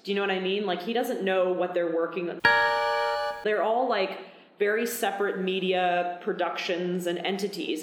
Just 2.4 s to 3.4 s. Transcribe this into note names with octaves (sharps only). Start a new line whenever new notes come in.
A#4 D5 G#5 F#6 G#6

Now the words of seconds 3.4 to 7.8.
They're all like very separate media productions and entities.